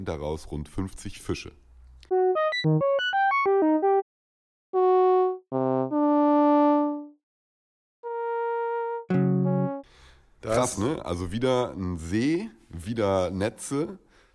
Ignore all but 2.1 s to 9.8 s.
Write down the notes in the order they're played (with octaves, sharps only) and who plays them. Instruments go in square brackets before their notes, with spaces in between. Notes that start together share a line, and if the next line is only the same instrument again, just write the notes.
[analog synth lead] F#4
D#5
B6
D#3
C#5
F#6
G5
C#6
G4
D#4
G4
[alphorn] F#4
C3
D4
[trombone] A#4
[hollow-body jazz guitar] C#3 F#3
[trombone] C#4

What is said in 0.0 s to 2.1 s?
daraus rund 50 Fische.